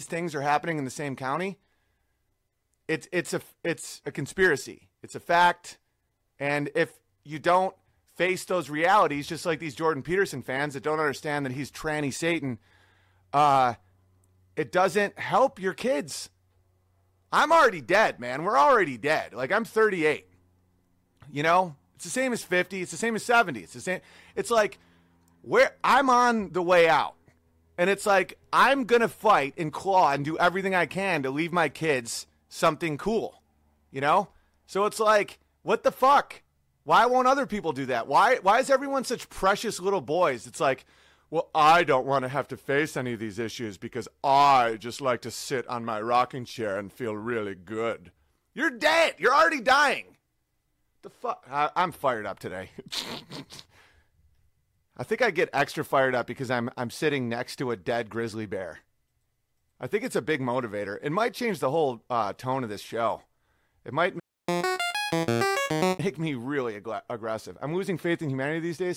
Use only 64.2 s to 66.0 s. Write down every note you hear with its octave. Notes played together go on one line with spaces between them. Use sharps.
F3
F#4
F5
G#5
E3
A#2
G4
C#5
D#3
F#3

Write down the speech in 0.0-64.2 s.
things are happening in the same county? It's it's a it's a conspiracy. It's a fact. And if you don't face those realities, just like these Jordan Peterson fans that don't understand that he's tranny Satan, uh, it doesn't help your kids. I'm already dead, man. We're already dead. Like I'm 38. You know, it's the same as 50. It's the same as 70. It's the same. It's like where I'm on the way out. And it's like I'm to fight and claw and do everything I can to leave my kids something cool. You know? So it's like, what the fuck? Why won't other people do that? Why why is everyone such precious little boys? It's like, well, I don't want to have to face any of these issues because I just like to sit on my rocking chair and feel really good. You're dead. You're already dying. The fuck? I'm fired up today. I think I get extra fired up because I'm I'm sitting next to a dead grizzly bear. I think it's a big motivator. It might change the whole uh, tone of this show. It might